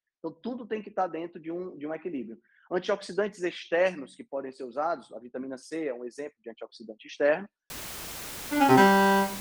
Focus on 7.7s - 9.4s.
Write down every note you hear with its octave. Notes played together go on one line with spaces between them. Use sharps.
D4
C#4
C3
G3